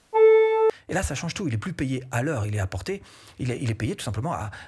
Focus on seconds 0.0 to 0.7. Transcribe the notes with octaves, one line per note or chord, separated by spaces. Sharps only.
A4